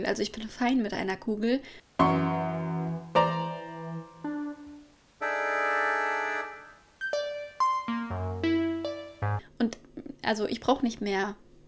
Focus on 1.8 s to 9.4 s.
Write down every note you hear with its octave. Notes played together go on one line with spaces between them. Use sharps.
F#2 E3 C6 C#6
E3 C5 D5 A#5
D4
D4 D#4 G#4 A4 D5 E5
G6
D5
C6
A#3
F#2
E4
D5
G#2